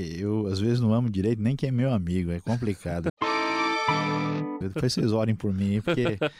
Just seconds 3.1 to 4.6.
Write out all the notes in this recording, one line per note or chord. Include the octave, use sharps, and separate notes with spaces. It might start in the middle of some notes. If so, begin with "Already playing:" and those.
D#4 E4 A4 D#5 A#5 C6 D6
D#3 G3 B3 D4 B5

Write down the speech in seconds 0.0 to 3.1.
eu às vezes não amo direito nem quem é meu amigo, é complicado.